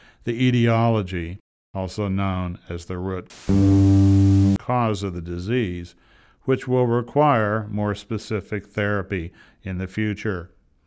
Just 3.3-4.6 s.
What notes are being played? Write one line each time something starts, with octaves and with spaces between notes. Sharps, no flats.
G2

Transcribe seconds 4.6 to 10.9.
cause of the disease, which will require more specific therapy in the future.